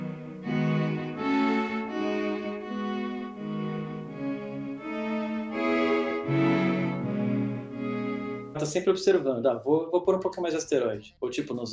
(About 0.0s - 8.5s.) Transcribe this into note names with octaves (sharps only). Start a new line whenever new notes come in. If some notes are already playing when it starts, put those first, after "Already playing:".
Already playing: D#3 F#3 B3
D#3 G#3 B3 F#4
A3 C#4 F#4 A4
G#3 D#4 F#4
G#3 B3 F#4
D#3 G#3 B3 F#4
C#3 G#3 C#4
A3 D#4 A4
B3 E4 G#4 C#5
C#3 F#3 B3 E4 A4
B2 G#3 C#4
B2 G#3 C#4 G#4